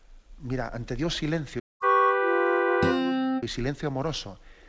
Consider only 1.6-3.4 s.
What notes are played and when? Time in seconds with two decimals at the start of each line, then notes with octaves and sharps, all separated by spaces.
1.82 G4 B4 C#6
2.21 F4
2.82 C4